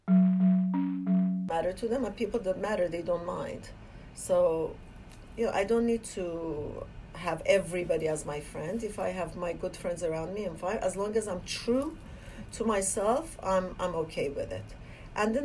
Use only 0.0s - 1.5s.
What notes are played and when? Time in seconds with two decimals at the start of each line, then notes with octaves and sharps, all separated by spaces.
0.08 F#3
0.40 F#3
0.74 C#4
1.06 F#3